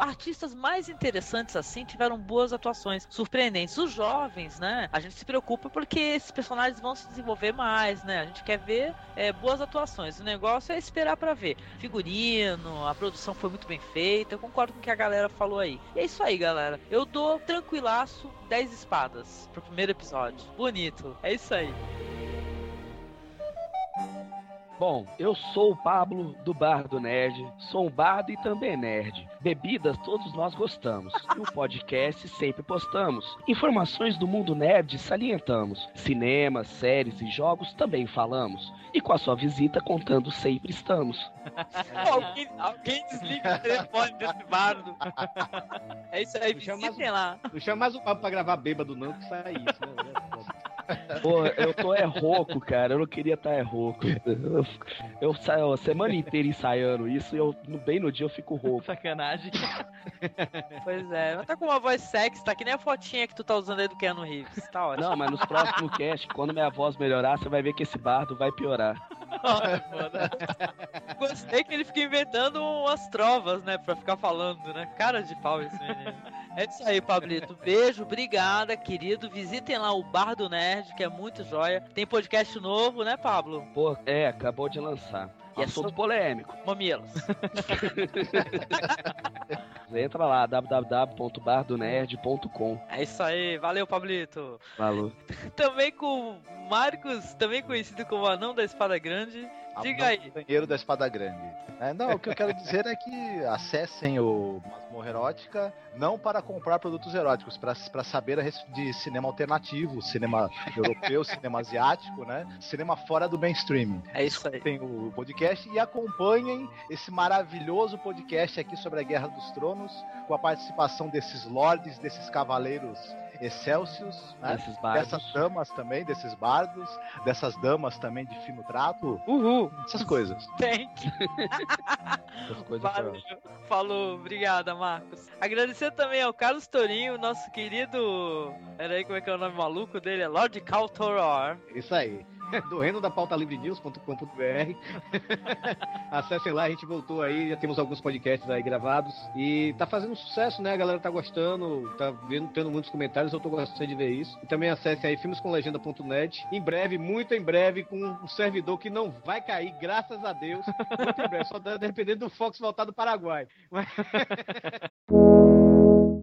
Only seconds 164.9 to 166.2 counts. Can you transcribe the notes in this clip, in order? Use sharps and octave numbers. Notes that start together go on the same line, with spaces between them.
E2 G#3